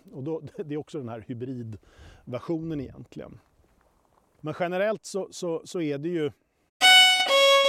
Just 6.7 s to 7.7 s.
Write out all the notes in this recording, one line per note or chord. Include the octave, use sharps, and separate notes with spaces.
F#5
C#5